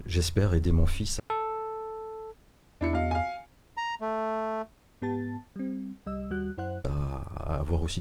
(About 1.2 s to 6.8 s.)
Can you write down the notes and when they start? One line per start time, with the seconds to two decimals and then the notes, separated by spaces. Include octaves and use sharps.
1.30 A4
2.81 E2 D4 E4 C#7
2.93 B1 F5
3.11 F5 G#5
3.77 A#5
4.01 A3
5.02 G#2 B3 G4 A5 A6
5.56 G3 C4
6.06 C2 G3 D#5 E6
6.30 D#2 G3 F#4 F#6
6.57 F#2 E4 C5 F#5 F#6